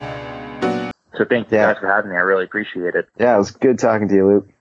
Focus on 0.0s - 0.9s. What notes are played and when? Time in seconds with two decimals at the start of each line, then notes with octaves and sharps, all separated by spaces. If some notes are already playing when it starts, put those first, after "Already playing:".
Already playing: C#2 B2 G#3 B3 D4
0.61 A#2 F#3 B3 D4 F#4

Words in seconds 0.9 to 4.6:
so thank you Yeah. guys for having me. I really appreciate it. Yeah, it was good talking to you, Luke.